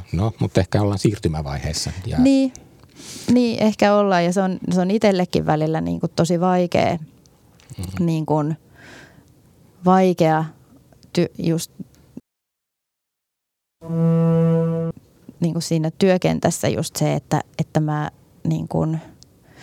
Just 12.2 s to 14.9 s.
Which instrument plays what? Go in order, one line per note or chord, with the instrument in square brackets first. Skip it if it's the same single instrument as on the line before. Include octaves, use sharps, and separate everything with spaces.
[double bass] E3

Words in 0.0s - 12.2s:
No, mutta ehkä ollaan siirtymävaiheessa. Ja... Niin, niin, ehkä ollaan ja se on, se on itsellekin välillä niin kuin tosi vaikea, mm. niin kuin, vaikea ty, just